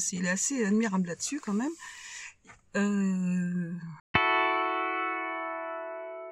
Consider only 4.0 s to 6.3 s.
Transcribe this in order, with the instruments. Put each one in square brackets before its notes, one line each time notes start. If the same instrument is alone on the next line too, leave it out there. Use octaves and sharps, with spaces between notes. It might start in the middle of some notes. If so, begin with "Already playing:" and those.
[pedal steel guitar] E4 F#4 A4